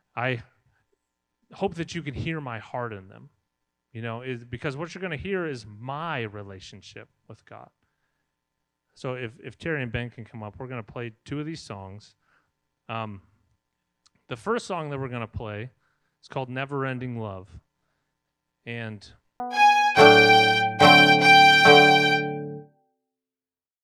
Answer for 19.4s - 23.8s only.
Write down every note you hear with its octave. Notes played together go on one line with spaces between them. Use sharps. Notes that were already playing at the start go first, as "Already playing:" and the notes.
Already playing: B3
G#5
A2 F#3 A3 D4 G5
D3 F#3 A3 C4 G5
G5
D3 F#3 A3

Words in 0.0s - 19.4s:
I hope that you can hear my heart in them. You know, is because what you're going to hear is my relationship with God. So if, if Terry and Ben can come up, we're going to play two of these songs. Um, the first song that we're going to play is called Never Ending Love. And